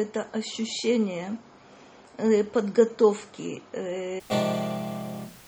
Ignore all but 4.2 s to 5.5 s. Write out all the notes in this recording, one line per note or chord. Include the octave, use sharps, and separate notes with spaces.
G#2 C3 D#3 F3 D4